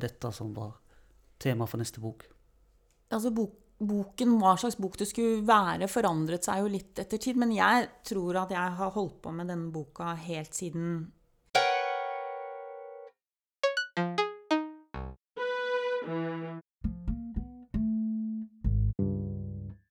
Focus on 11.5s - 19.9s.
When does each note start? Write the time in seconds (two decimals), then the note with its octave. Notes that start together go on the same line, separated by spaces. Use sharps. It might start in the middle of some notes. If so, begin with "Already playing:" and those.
11.55 A#4 B4 C#5 F#5 G5
13.63 C#5
13.77 F#6
13.97 F3
14.18 G#4
14.51 D#4
14.94 C2
15.38 B4
16.06 E3
16.84 F3
17.08 A#3
17.36 B3
17.74 A3
18.64 G#1
18.99 C#2 G2